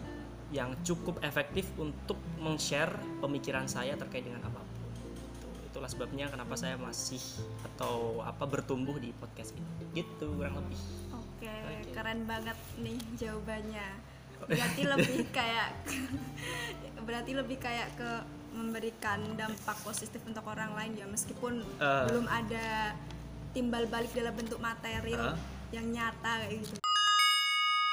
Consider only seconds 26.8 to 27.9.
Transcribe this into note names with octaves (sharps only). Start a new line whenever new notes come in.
D#6
G#6
D#6
C#7
C#7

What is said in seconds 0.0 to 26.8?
yang cukup efektif untuk meng-share pemikiran saya terkait dengan apa pun itulah sebabnya kenapa saya masih atau apa bertumbuh di podcast ini. Gitu kurang lebih. Oke okay, okay. keren banget nih jawabannya berarti lebih kayak berarti lebih kayak ke memberikan dampak positif untuk orang lain ya meskipun uh, belum ada timbal balik dalam bentuk material uh, yang nyata kayak gitu.